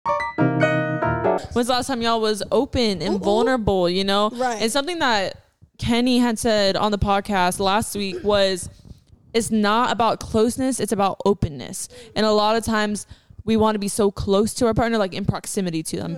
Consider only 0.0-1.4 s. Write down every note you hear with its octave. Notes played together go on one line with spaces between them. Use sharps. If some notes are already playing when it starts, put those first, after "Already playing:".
D5 A#5 C#6 D6
B6
C3 E3 A#3 D#4 A#4
D#5 F#6 C#7
D#2 A#2 E4 F4 A#4 F6
F#3 A#3 D4 G#4 E5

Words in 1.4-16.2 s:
When's the last time y'all was open and vulnerable? You know, Right. And something that Kenny had said on the podcast last week was it's not about closeness, it's about openness. And a lot of times we want to be so close to our partner, like in proximity to them, mm-hmm.